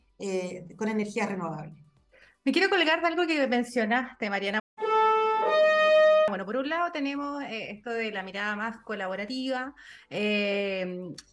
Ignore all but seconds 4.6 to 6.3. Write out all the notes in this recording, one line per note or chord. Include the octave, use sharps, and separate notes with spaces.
A4
D#5